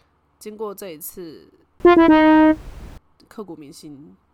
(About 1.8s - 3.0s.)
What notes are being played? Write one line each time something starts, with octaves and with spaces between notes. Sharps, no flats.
F4
E4
D#4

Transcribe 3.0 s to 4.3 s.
刻骨铭心